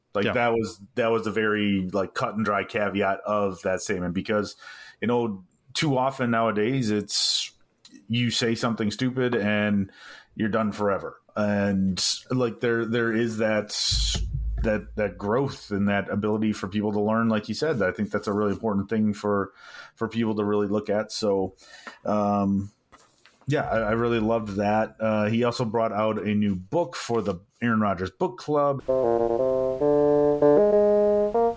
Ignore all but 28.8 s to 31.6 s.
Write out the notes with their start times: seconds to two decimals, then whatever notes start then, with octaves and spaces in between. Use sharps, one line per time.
28.88 C3
29.03 A#2
29.19 A#2
29.29 A#2
29.39 C3
29.81 D3
30.42 D3
30.57 G#3
30.72 G#3
31.34 A#3